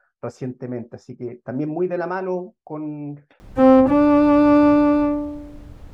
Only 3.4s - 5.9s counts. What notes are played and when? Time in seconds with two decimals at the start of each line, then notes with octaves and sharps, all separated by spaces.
3.57 C4
3.89 D4